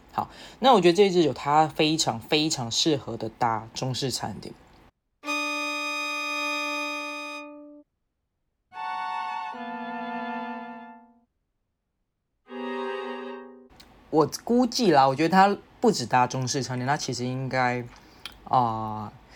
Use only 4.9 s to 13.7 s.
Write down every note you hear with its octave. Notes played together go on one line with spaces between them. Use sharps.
D4 D#6
F#5 A5 A#5 C#6 F#6
A#3 B3 F5 A5
B3 G4 G#4 C5 C#5 A#5